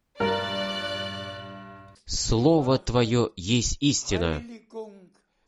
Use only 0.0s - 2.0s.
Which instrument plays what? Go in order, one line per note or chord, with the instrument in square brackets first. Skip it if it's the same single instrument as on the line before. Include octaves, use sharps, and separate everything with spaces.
[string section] A#1 D5 F#6 [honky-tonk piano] G2 [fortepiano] A#4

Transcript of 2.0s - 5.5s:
Слово Твое есть истина